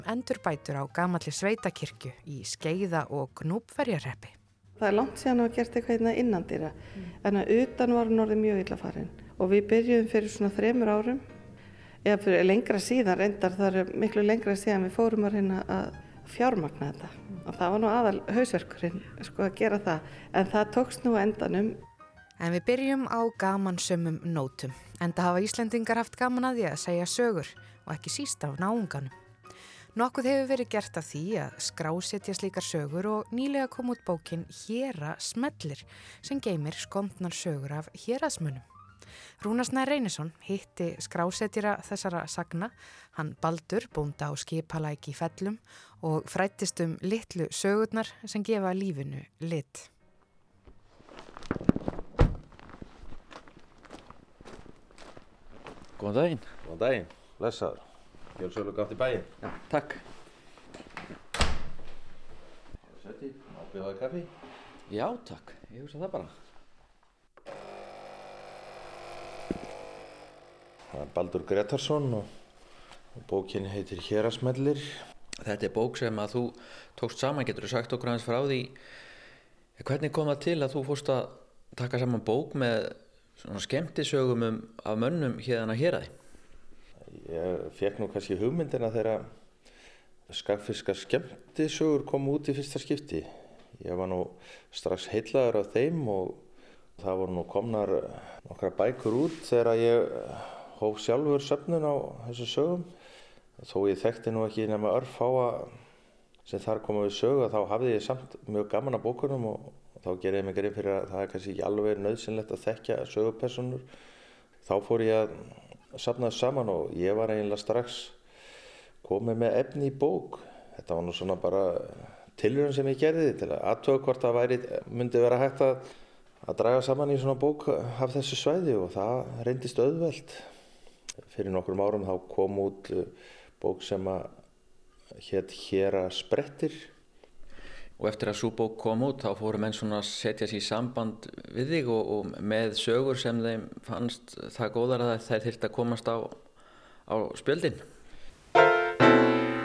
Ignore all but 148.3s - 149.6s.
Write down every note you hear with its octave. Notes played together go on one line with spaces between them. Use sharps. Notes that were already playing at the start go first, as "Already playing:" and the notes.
F4 A4 A#4 C5 E5 F6
B2 C4 C#4 E4 A4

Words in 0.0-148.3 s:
endur bætur á gamalli sveitakirkju í skeiða og gnúpferjarreppi. Það er langt síðan að hafa gert eitthvað innan innandýra mm. en að utan var norði mjög illa farin og við byrjuðum fyrir svona þremur árum eða fyrir lengra síðan reyndar það er miklu lengra síðan við fórum að reyna að fjármagna þetta og það var nú aðal hausverkurinn sko að gera það. En það tókst nú endanum. En við byrjum á gamansömmum nótum en það hafa Íslendingar haft gaman að því að segja sögur og ekki síst af náunganum. Nokkuð hefur verið gert af því að skrásetja slíkar sögur og nýlega kom út bókin Hjera smellir sem geymir skomtnar sögur af hérasmunum Rúnarsnæð Reynisson hitti skrásetjara þessara sagna, hann Baldur búnda á skipalæk í fellum og frættist um litlu sögurnar sem gefa lífinu lit. Góðan daginn. Góðan daginn, lesaður. Gjör svolítið gátt í bæinn. Já, takk. Sætti, ábyrðaði kaffi? Já, takk. Ég hugsa það bara. Baldur Gretarsson og, og bókin heitir Hérasmellir. Þetta er bók sem að þú tókst saman, getur þú sagt okkur hans frá því hvernig kom það til að þú fórst að taka saman bók með svona skemmtisögum um, af mönnum hérna hér að því? Ég fekk nú kannski hugmyndina þegar skagfiska skemmtisögur kom út í fyrsta skipti. Ég var nú strax heilaður af þeim og það voru nú komnar nokkra bækur út þegar ég hóf sjálfur söfnun á þessu sögum. Þó ég þekkti nú ekki nema örfáa sem þar koma við sögu þá hafði ég samt mjög gaman að bókunum og þá gerði ég mig greið fyrir að það er kannski ekki alveg nöðsynlegt að þekkja sögupersonur þá fór ég að safna saman og ég var eiginlega strax komið með efni í bók. Þetta var nú svona bara tilhörun sem ég gerði til að aðtöða hvort það væri, myndi vera hægt að, að draga saman í svona bók af þessu svæði og það reyndist auðveld fyrir nokkrum árum þá kom út uh, bók sem að hétt Hér að sprettir. Og eftir að svo bók kom út þá fóru menn svona að setja sér í samband við þig og, og með sögur sem þeim fannst það góðar að þær þurfti að komast á, á spjöldin.